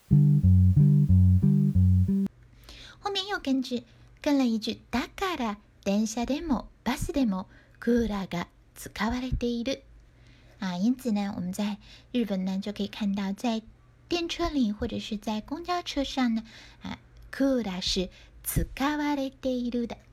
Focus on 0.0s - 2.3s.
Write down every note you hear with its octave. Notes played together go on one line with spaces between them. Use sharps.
D3 G3
F#2
D3 G3
F#2
D3 G3
F#2
G3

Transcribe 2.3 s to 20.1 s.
後面又跟据跟了一句だから電車でもバスでもクーラーが使われている啊，因此呢，我们在日本呢就可以看到，在电车里或者是在公交车上呢，啊，u l d 是，つカわれている的，